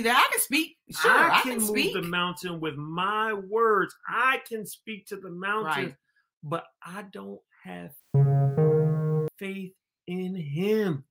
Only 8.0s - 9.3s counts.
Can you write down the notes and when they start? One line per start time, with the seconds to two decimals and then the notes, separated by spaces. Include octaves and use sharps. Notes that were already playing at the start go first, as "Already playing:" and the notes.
8.14 C#3
8.57 D#3